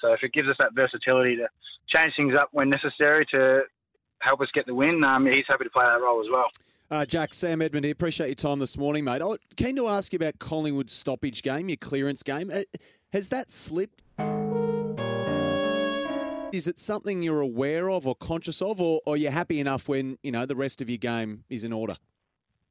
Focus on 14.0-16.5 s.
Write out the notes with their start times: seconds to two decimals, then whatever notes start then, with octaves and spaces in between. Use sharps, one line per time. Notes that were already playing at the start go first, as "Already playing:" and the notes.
14.18 D#3 G#3 A4 F#5
14.52 A#4
14.97 A#2 G3 A#4 C#5
15.26 F2 D3 A#3 D4
15.63 A3
16.05 C#4 D#4 E4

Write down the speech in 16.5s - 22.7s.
Is it something you're aware of or conscious of, or, or are you happy enough when you know the rest of your game is in order?